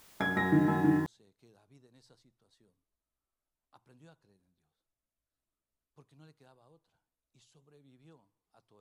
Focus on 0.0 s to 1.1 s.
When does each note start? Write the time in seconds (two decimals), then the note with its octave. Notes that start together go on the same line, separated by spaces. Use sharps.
0.20 F#2 G#6
0.36 F#2 A#6
0.52 D#3
0.68 F#2
0.84 D#3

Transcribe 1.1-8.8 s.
sé es que David en esa situación aprendió a creer en Dios, porque no le quedaba otra, y sobrevivió a todo